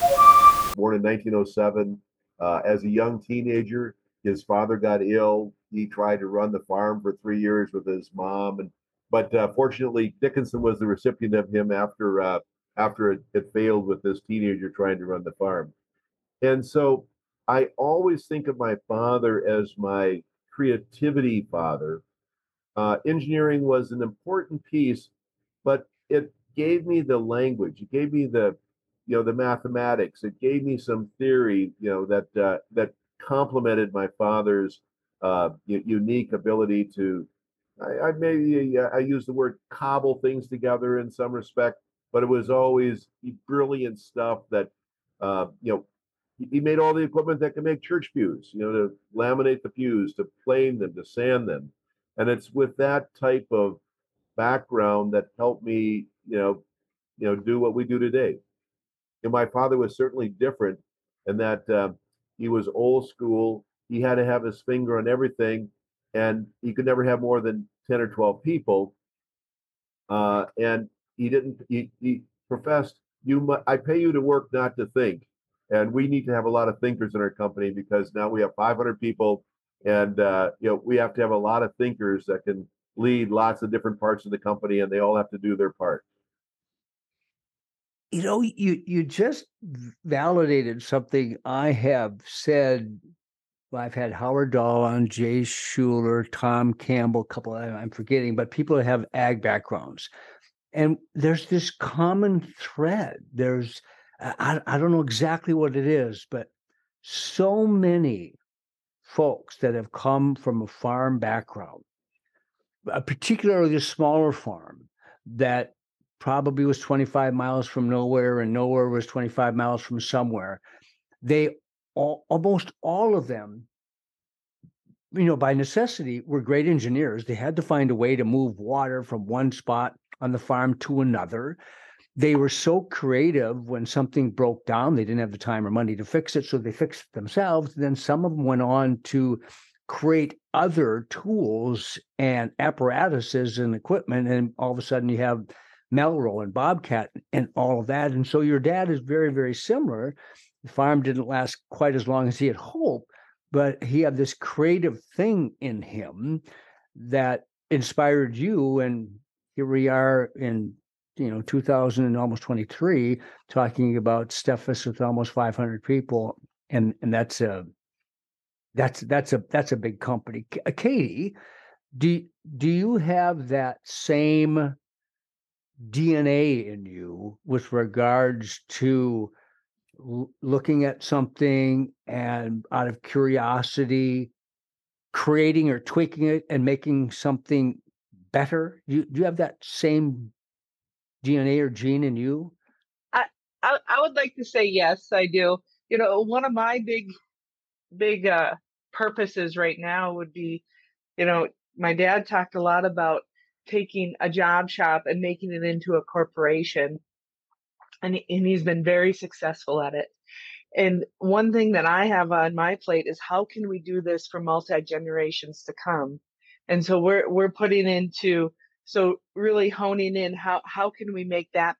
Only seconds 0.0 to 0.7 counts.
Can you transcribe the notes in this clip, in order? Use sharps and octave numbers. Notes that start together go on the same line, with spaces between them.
F5
C#5
D6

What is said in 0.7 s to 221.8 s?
born in 1907. Uh, as a young teenager, his father got ill. He tried to run the farm for three years with his mom, and but uh, fortunately, Dickinson was the recipient of him after uh, after it, it failed with this teenager trying to run the farm. And so, I always think of my father as my creativity father. Uh, engineering was an important piece, but it gave me the language. It gave me the you know the mathematics. It gave me some theory, you know, that uh, that complemented my father's uh, unique ability to. I, I maybe uh, I use the word cobble things together in some respect, but it was always brilliant stuff that uh, you know. He made all the equipment that can make church pews, you know, to laminate the pews, to plane them, to sand them, and it's with that type of background that helped me, you know, you know, do what we do today. And my father was certainly different in that uh, he was old school. He had to have his finger on everything, and he could never have more than 10 or 12 people. Uh, and he didn't, he, he professed, you, I pay you to work, not to think. And we need to have a lot of thinkers in our company because now we have 500 people and uh, you know we have to have a lot of thinkers that can lead lots of different parts of the company and they all have to do their part you know, you you just validated something I have said. I've had Howard Dahl on, Jay Schuler, Tom Campbell, a couple I'm forgetting, but people that have ag backgrounds. And there's this common thread. There's I, I don't know exactly what it is, but so many folks that have come from a farm background, uh, particularly a smaller farm, that probably was 25 miles from nowhere and nowhere was 25 miles from somewhere. They all, almost all of them you know by necessity were great engineers. They had to find a way to move water from one spot on the farm to another. They were so creative when something broke down they didn't have the time or money to fix it so they fixed it themselves. Then some of them went on to create other tools and apparatuses and equipment and all of a sudden you have Melroe and Bobcat and all of that. And so your dad is very, very similar. The farm didn't last quite as long as he had hoped, but he had this creative thing in him that inspired you. And here we are in you know 2000 and almost 23 talking about Steffes with almost 500 people and and that's a that's that's a that's a big company katie do do you have that same DNA in you with regards to l- looking at something and out of curiosity, creating or tweaking it and making something better? Do you, do you have that same DNA or gene in you? I, I, I would like to say yes, I do. You know, one of my big, big uh, purposes right now would be, you know, my dad talked a lot about taking a job shop and making it into a corporation. And, and he's been very successful at it. And one thing that I have on my plate is how can we do this for multi generations to come? And so we're we're putting into so really honing in how how can we make that